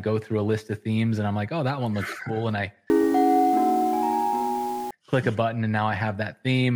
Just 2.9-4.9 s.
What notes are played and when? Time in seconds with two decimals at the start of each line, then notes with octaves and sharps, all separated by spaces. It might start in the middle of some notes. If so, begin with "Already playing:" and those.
Already playing: C#4 E4 G#4
3.14 F#5
3.53 A#3 D#4 F#4
3.93 G#5
4.03 A#5
4.13 G#5
4.33 B3 F#4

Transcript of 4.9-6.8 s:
click a button and now I have that theme.